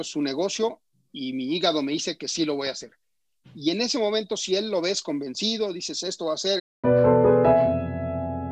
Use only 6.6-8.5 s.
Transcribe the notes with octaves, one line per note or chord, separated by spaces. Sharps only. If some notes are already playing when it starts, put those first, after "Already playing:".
B2 B4 D5
E2 A4 C5
E2 G#4 B4
C3 E5 G#5
F2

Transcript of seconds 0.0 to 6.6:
es su negocio y mi hígado me dice que sí lo voy a hacer. Y en ese momento, si él lo ves convencido, dices, esto va a ser,